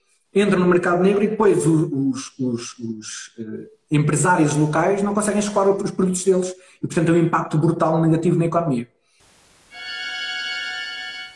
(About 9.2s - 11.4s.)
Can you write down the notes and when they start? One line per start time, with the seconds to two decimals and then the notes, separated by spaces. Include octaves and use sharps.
9.76 F#5 F6 F#6 G#6 A6 C#7